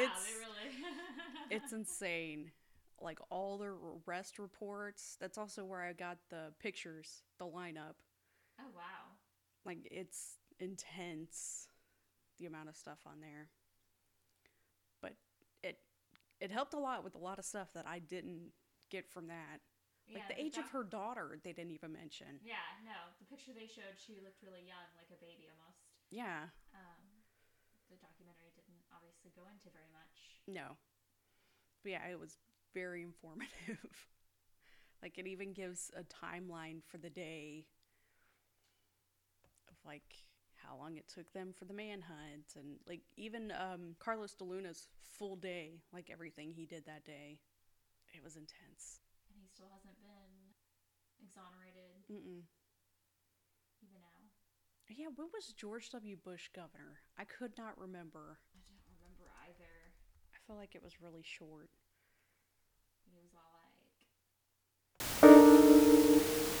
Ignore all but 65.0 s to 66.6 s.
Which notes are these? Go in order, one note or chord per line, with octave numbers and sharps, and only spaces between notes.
D4 D#4 A4 A#4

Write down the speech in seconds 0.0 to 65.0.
it's they really it's insane. Like all the arrest reports. That's also where I got the pictures, the lineup. Oh wow. Like it's intense the amount of stuff on there. But it it helped a lot with a lot of stuff that I didn't get from that. Like Yeah, the the age of her daughter, they didn't even mention. Yeah, no. The picture they showed, she looked really young, like a baby almost. Yeah, Um, the documentary didn't obviously go into very much. no. But yeah, it was very informative. like it even gives a timeline for the day of like how long it took them for the manhunt and like even um Carlos DeLuna's full day, like everything he did that day. It was intense. And he still hasn't been exonerated Mm-mm. even now. Yeah, when was George W. Bush governor? I could not remember. I don't remember either. I feel like it was really short. He was all like,